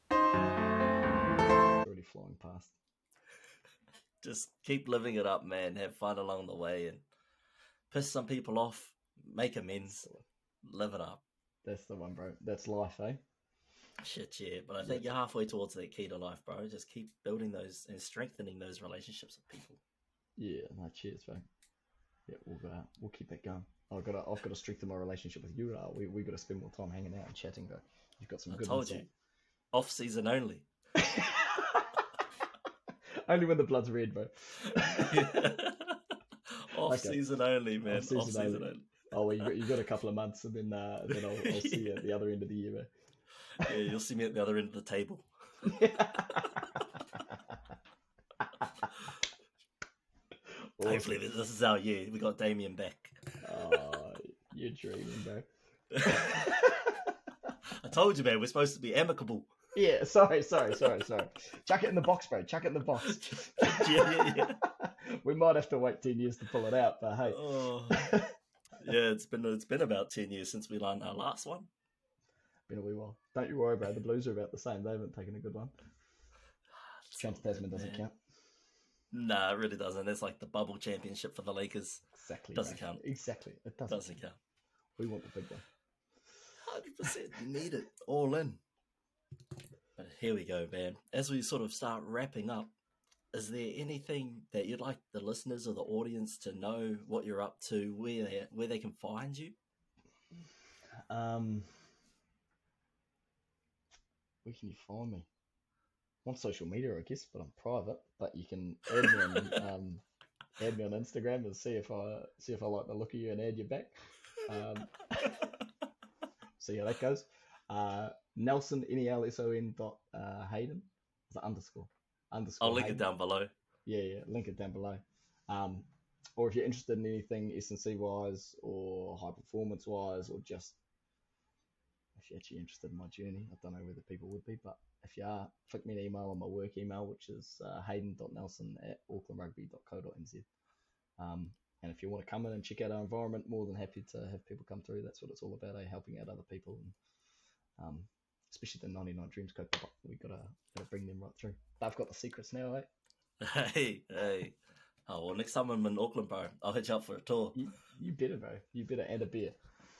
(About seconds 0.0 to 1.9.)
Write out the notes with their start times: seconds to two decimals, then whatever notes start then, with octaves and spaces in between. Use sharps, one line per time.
0.11 D#4 C5
0.34 F#2
0.57 A3
0.80 C4
1.03 C#2
1.27 E3
1.39 A4
1.49 A3 C5